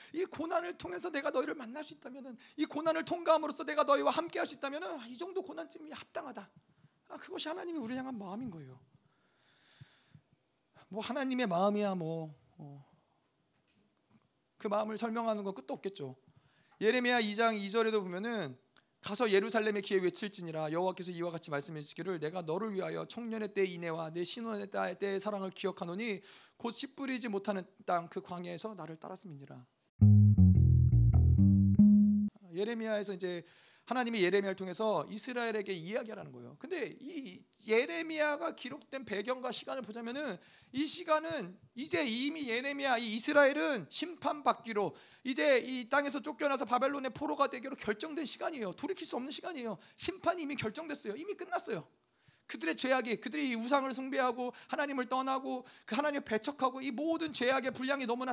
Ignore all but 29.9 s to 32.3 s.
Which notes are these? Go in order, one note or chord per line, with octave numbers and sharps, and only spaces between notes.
G#2
F#2
E1
A#1
E1
G2
G#3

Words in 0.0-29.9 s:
이 고난을 통해서 내가 너희를 만날 수 있다면은 이 고난을 통과함으로써 내가 너희와 함께 할 수 있다면은 아, 이 정도 고난쯤이 합당하다. 아, 그것이 하나님이 우리를 향한 마음인 거예요. 뭐 하나님의 마음이야 뭐그 어. 마음을 설명하는 건 끝도 없겠죠. 예레미야 2장 2절에도 보면은 가서 예루살렘의 기에 외칠지니라 여호와께서 이와 같이 말씀해 주시기를 내가 너를 위하여 청년의 때 인애와 내 신혼의 때의 사랑을 기억하노니 곧 씨 뿌리지 못하는 땅 그 광야에서 나를 따랐음이니라